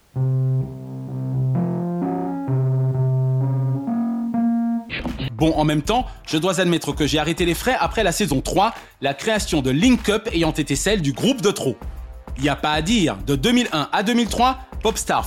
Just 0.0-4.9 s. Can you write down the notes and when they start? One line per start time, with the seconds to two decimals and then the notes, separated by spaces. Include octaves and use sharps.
0.16 C3
0.61 C2
1.08 C3
1.55 F3
2.02 C#4
2.48 C3
2.94 C3
3.41 C#4
3.87 A#3
4.34 A#3